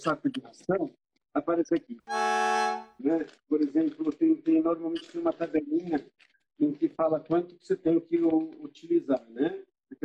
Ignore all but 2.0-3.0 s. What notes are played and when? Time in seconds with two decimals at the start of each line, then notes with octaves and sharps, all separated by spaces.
2.10 A3 F#4 G#5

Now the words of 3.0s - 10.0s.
né? Por exemplo, tem, tem normalmente uma tabelinha em que fala quanto você tem que utilizar, né? Porque